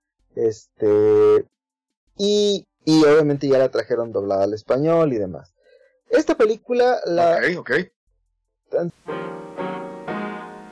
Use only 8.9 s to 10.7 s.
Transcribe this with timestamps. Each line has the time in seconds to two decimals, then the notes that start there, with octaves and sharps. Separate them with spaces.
9.08 D#3 F3 G3 A#3 C#4
9.58 D#3 F#3 G3 A#3 C#4
10.07 F3 G#3 A#3 D#4 F#4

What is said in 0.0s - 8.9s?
Este, y, y obviamente ya la trajeron doblada al español y demás. Esta película, la, tan